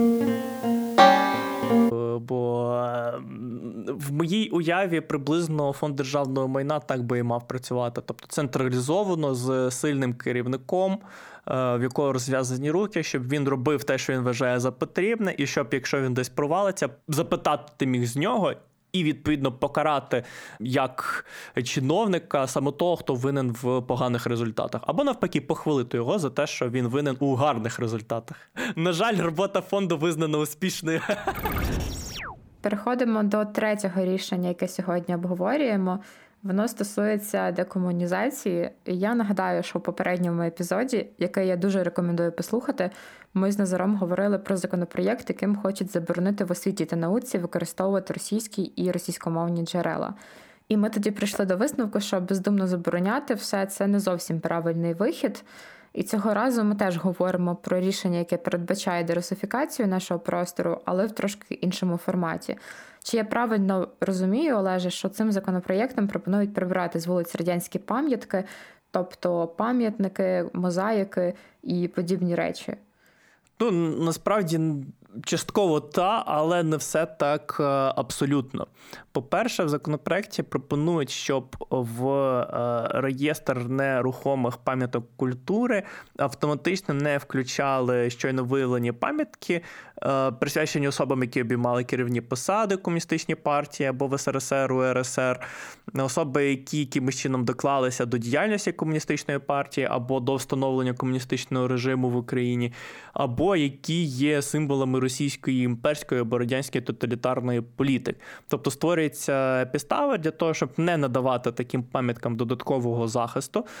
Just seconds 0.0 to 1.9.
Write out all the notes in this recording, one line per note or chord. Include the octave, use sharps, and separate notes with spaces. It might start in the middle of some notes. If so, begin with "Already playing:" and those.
Already playing: A#3
C#4
C4
A#3
G3 C#4 G4
C4
C4
A#3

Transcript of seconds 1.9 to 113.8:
бо в моїй уяві приблизно фонд державного майна так би і мав працювати. Тобто централізовано з сильним керівником, е, в якого розв'язані руки, щоб він робив те, що він вважає за потрібне, і щоб, якщо він десь провалиться, запитати ти міг з нього і відповідно покарати як чиновника саме того, хто винен в поганих результатах, або навпаки, похвалити його за те, що він винен у гарних результатах. На жаль, робота фонду визнана успішною. Переходимо до третього рішення, яке сьогодні обговорюємо. Воно стосується декомунізації. Я нагадаю, що в попередньому епізоді, який я дуже рекомендую послухати, ми з Назаром говорили про законопроєкт, яким хочуть заборонити в освіті та науці використовувати російські і російськомовні джерела. І ми тоді прийшли до висновку, що бездумно забороняти все це не зовсім правильний вихід. І цього разу ми теж говоримо про рішення, яке передбачає дерусифікацію нашого простору, але в трошки іншому форматі. Чи я правильно розумію, Олеже, що цим законопроєктом пропонують прибрати з вулиць радянські пам'ятки, тобто пам'ятники, мозаїки і подібні речі? Ну насправді частково та, але не все так е, абсолютно. По-перше, в законопроекті пропонують, щоб в е, реєстр нерухомих пам'яток культури автоматично не включали щойно виявлені пам'ятки, е, присвячені особам, які обіймали керівні посади в комуністичній партії або в СРСР, УРСР, особи, які якимось чином доклалися до діяльності комуністичної партії або до встановлення комуністичного режиму в Україні, або які є символами російської імперської або радянської тоталітарної політики. Тобто створюється підстава для того, щоб не надавати таким пам'яткам додаткового захисту